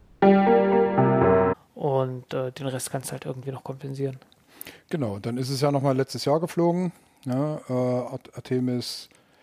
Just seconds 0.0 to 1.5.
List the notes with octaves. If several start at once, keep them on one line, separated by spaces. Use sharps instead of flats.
G3
A#3
A#3
C3
F#2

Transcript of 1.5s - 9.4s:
und äh, den Rest kannst du halt irgendwie noch kompensieren. genau, dann ist es ja noch mal letztes Jahr geflogen. Ja, äh, Art- Artemis